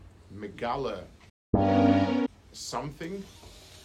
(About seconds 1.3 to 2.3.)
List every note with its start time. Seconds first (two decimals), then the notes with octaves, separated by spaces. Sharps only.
1.54 G2 B3 C#4 A#4